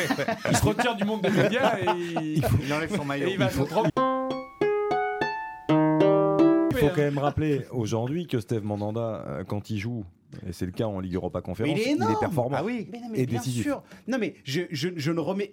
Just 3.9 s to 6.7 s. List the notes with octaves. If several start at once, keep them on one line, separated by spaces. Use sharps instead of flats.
C4
C#6
G#4
F#5
A5
D#3
G3
E4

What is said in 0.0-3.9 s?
il se retire du monde des médias et il, Il enlève son maillot. et il va il faut, se tromper.